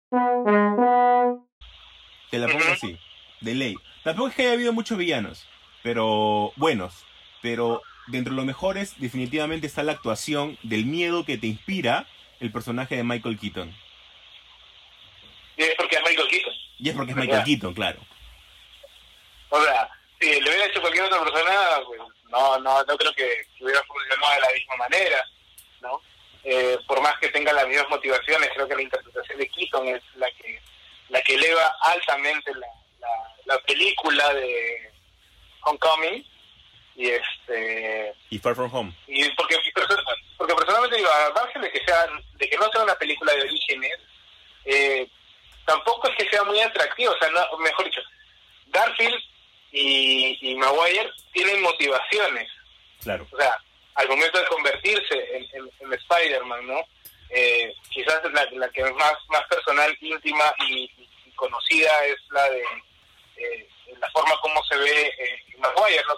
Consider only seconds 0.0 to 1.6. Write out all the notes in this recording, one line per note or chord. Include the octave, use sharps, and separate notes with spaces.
B3
G#3
B3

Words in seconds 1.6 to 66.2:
Te la pongo así, de ley. Tampoco es que haya habido muchos villanos, pero buenos. Pero dentro de los mejores definitivamente está la actuación del miedo que te inspira el personaje de Michael Keaton. y es porque es Michael Keaton. Y es porque es Michael. Keaton, claro. O sea, si le hubiera hecho cualquier otra persona, pues no, no, no creo que, que hubiera funcionado de la misma manera, ¿no? Eh, por más que tenga las mismas motivaciones, creo que la interpretación de Keaton es la que la que eleva altamente la, la, la película de Homecoming y este Y Far From Home. y porque porque personalmente digo al margen de que sea de que no sea una película de orígenes eh, tampoco es que sea muy atractivo o sea no, mejor dicho Garfield y, y Maguire tienen motivaciones Claro. o sea al momento de convertirse en, en- en Spider-Man no eh, quizás la, la que es más más personal íntima y, y conocida es la de eh, la forma como se ve eh, Maguire, ¿no?